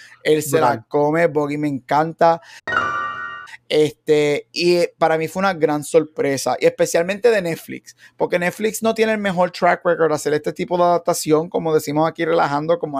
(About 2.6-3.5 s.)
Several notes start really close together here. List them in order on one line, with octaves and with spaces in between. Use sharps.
A#6 F#6 F6 D6